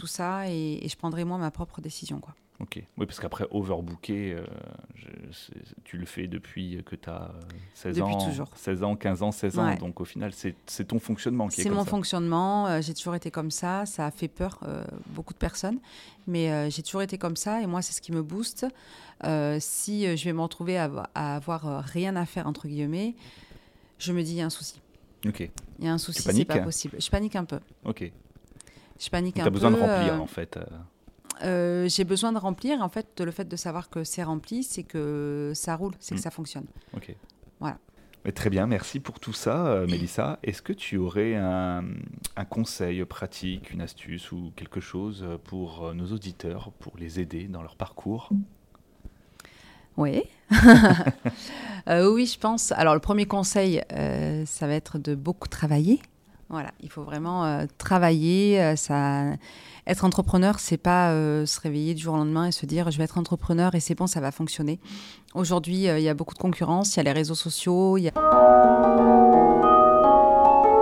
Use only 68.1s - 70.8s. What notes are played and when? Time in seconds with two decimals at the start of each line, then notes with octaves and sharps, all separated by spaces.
68.16 D#4
68.32 B2
68.63 A#3
68.83 G4
68.97 B2
69.33 E3
69.50 F#5
69.62 D#5
70.03 C#4
70.45 A5
70.63 A4